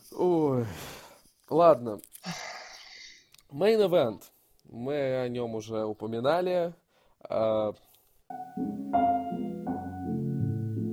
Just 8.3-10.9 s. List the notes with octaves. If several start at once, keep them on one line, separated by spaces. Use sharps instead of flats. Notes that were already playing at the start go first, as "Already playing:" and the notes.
Already playing: F#5
G#3 C#4
F2 F5
F3 G#3 B3
F#2 F#5
C#3 F3 A3 C#4
A2
F3 A3 C#4